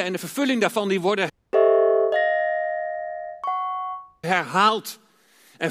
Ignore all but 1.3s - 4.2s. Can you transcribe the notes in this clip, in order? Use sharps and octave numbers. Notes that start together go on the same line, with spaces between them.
G4 A4 C5 D#5 E5 C#6
D#5 F5 A#6
F#5 C#6